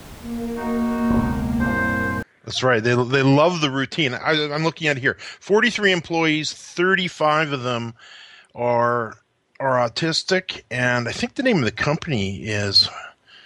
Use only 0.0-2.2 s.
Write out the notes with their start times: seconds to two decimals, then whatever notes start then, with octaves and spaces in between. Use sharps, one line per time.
0.18 A#3
0.56 D#4 F#4
1.10 E1 C#2
1.59 C2 F#2 A#2 C5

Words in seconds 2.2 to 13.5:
That's right. They they love the routine. I, I'm looking at it here. 43 employees, 35 of them are are autistic, and I think the name of the company is.